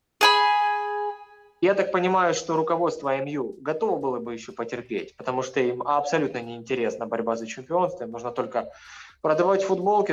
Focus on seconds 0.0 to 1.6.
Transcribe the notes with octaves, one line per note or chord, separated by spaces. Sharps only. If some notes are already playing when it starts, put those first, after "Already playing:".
G#4 G#5 B5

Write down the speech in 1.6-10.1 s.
я так понимаю, что руководство МЮ готово было бы еще потерпеть, потому что им абсолютно неинтересна борьба за чемпионство, им нужно только продавать футболки,